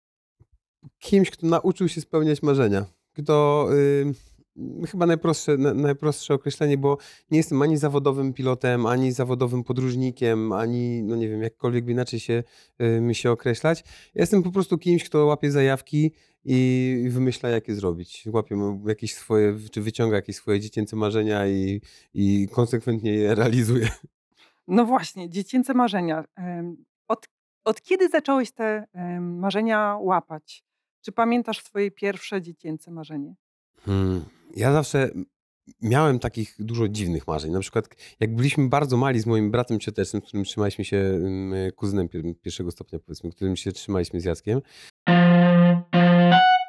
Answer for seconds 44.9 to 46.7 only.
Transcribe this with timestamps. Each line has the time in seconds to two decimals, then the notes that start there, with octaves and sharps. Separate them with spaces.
45.08 F3
45.94 F3
46.32 F#5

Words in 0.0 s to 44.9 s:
kimś, kto nauczył się spełniać marzenia. Kto y, chyba najprostsze, na, najprostsze określenie, bo nie jestem ani zawodowym pilotem, ani zawodowym podróżnikiem, ani, no nie wiem, jakkolwiek by inaczej się, y, mi się określać. Ja jestem po prostu kimś, kto łapie zajawki i wymyśla, jak je zrobić. Łapie jakieś swoje, czy wyciąga jakieś swoje dziecięce marzenia i, i konsekwentnie je realizuje. No właśnie, dziecięce marzenia. Od, od kiedy zacząłeś te marzenia łapać? Czy pamiętasz swoje pierwsze dziecięce marzenie? Hmm. Ja zawsze miałem takich dużo dziwnych marzeń. Na przykład, jak byliśmy bardzo mali z moim bratem ciotecznym, którym trzymaliśmy się, ym, kuzynem pier- pierwszego stopnia, powiedzmy, którym się trzymaliśmy z Jackiem,